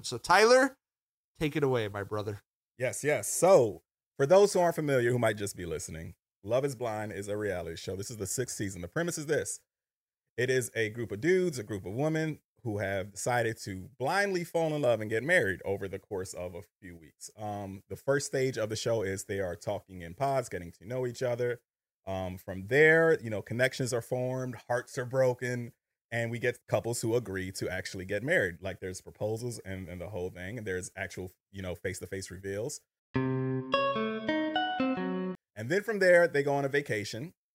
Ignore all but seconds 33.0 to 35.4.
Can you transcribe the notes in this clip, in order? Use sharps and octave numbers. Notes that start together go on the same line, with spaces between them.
C3
C#5
A3
D#4
F#5
C4
F#3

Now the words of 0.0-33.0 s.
So Tyler, take it away, my brother. Yes, yes. So, for those who aren't familiar, who might just be listening, Love is Blind is a reality show. This is the sixth season. The premise is this it is a group of dudes, a group of women who have decided to blindly fall in love and get married over the course of a few weeks. Um, the first stage of the show is they are talking in pods, getting to know each other. Um, from there, you know, connections are formed, hearts are broken, and we get couples who agree to actually get married. Like there's proposals and, and the whole thing, and there's actual, you know, face to face reveals.